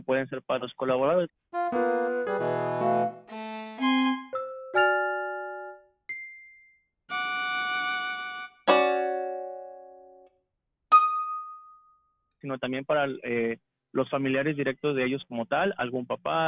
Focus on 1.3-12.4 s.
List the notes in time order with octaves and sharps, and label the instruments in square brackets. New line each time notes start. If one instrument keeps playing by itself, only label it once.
[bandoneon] F4 [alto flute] F5
[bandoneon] A#3 [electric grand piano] B3 F4 [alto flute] B4
[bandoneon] G3 [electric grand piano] G#4
[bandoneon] B2 E3
[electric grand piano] A3 F#4 [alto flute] F5
[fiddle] A3
[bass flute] C4 [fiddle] G#5 C6
[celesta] C5 E6
F#4 D5 G#5 F6 A6 F7
C7
[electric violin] F#5 D6
[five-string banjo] C#4 F#4 D5
[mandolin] D#6